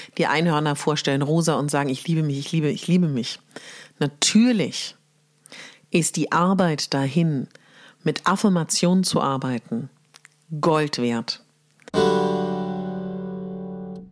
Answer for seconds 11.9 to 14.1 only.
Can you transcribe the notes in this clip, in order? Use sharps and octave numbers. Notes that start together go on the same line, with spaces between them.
G2 D3 F#3 G3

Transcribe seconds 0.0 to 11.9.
dir Einhörner vorstellen, rosa und sagen, ich liebe mich, ich liebe, ich liebe mich. Natürlich ist die Arbeit dahin, mit Affirmationen zu arbeiten, Gold wert.